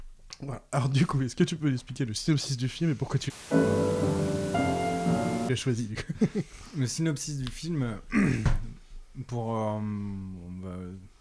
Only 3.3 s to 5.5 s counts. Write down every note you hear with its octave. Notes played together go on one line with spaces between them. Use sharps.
G#1 G2 E3 A3 C#4 B4
F2 D3 G3
F1 F2 C3 F5
B1 A#2 F#3